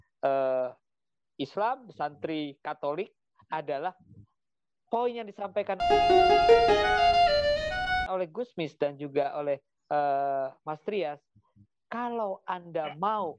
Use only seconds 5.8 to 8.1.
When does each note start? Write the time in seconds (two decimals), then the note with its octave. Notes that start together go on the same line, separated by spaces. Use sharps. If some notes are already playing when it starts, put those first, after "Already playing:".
Already playing: F5
5.90 G#4
6.10 F#4
6.29 G#4
6.49 A#4
6.68 G#4 D#5
6.83 F#5
6.98 F5
7.13 F5
7.27 D5
7.42 D5
7.56 D#5
7.71 F#5
7.86 F#5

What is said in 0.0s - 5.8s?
uh, Islam, santri Katolik adalah poin yang disampaikan